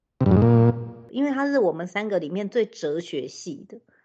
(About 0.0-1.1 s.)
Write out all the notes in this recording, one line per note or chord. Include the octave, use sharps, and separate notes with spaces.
C3
G2
F#2
G#2
A#2